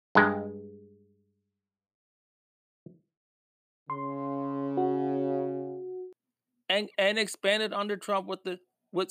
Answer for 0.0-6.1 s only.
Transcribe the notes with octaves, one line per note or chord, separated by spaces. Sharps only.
G2 G#3
C#3 C6
F#4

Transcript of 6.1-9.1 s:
and, and expanded under Trump with the with